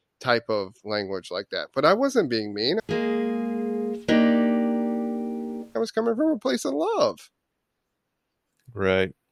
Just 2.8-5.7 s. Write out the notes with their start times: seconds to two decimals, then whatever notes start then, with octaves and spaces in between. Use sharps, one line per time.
2.89 G#3 A#3 G#4
4.08 A#3 D4 D#4 G4 D5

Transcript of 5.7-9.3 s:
I was coming from a place of love. Right.